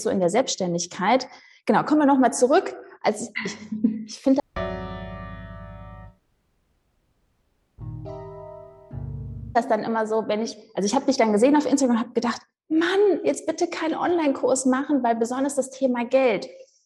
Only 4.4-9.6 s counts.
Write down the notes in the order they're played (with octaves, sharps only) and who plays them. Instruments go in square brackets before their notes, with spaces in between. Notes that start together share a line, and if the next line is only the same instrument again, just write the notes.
[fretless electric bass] G#1 F2 [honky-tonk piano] F#3 D5 E5
[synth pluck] G#1 G2 A#2 D#3
G4 D#5 E5 A#5 B5
B1 F#2 A2 C#3 A3 A#3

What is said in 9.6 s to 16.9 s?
das dann immer so, wenn ich, also ich habe dich dann gesehen auf Instagram und habe gedacht, Mann, jetzt bitte keinen Online-Kurs machen, weil besonders das Thema Geld